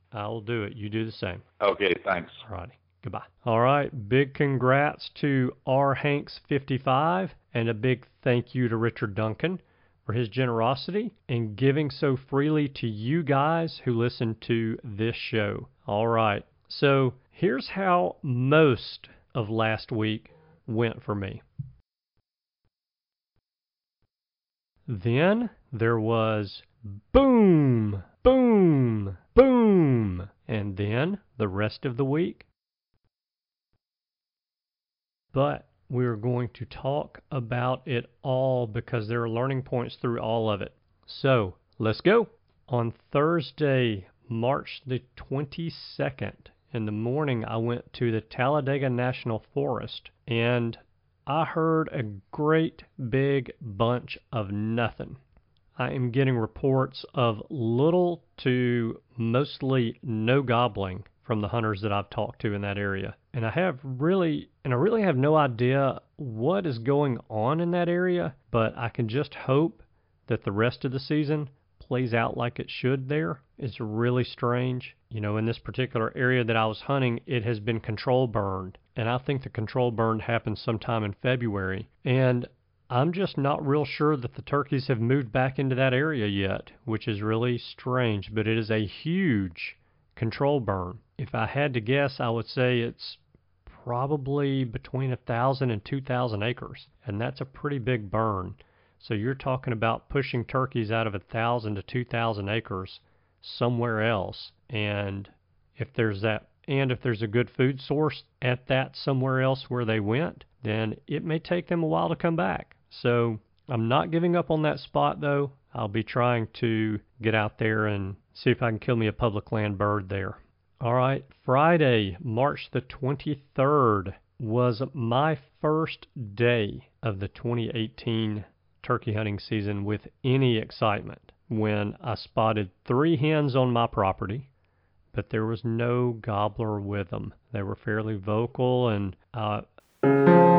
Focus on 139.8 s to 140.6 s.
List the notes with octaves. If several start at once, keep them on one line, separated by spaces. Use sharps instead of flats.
C#3
F3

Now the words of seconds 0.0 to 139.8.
I will do it. You do the same. Okay, thanks. All righty. Goodbye. All right. Big congrats to R. Hanks55 and a big thank you to Richard Duncan for his generosity and giving so freely to you guys who listen to this show. All right. So here's how most of last week went for me. Then there was boom, boom, boom. And then the rest of the week but we're going to talk about it all because there are learning points through all of it. So let's go. On Thursday, March the 22nd, in the morning, I went to the Talladega National Forest and I heard a great big bunch of nothing. I am getting reports of little to mostly no gobbling from the hunters that I've talked to in that area. And I have really, and I really have no idea what is going on in that area, but I can just hope that the rest of the season plays out like it should there. It's really strange. You know, in this particular area that I was hunting, it has been control burned. And I think the control burn happened sometime in February. And I'm just not real sure that the turkeys have moved back into that area yet, which is really strange, but it is a huge control burn. If I had to guess, I would say it's probably between a thousand and two thousand acres, and that's a pretty big burn. So you're talking about pushing turkeys out of a thousand to two thousand acres somewhere else, and if there's that, and if there's a good food source at that somewhere else where they went, then it may take them a while to come back. So I'm not giving up on that spot though. I'll be trying to get out there and see if I can kill me a public land bird there. All right, Friday, March the 23rd was my first day of the 2018 turkey hunting season with any excitement when I spotted three hens on my property, but there was no gobbler with them. They were fairly vocal, and uh,